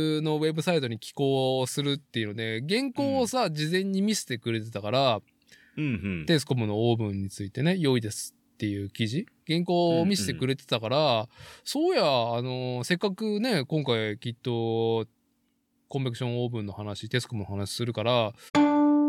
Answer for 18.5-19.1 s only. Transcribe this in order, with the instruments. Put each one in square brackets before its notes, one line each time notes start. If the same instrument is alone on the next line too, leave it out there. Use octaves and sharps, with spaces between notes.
[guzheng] D4